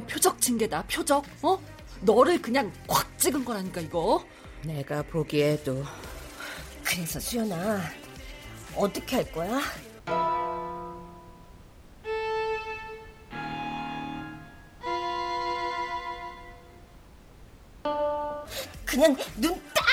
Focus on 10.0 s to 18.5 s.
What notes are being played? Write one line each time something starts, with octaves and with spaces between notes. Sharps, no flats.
F3 B4 E5
A4
A#2 D#3 F5 G#5
F4 B4
D4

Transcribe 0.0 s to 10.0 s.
표적 징계다 표적 어? 너를 그냥 확 찍은 거라니까 이거. 내가 보기에도. 그래서 수연아 어떻게 할 거야?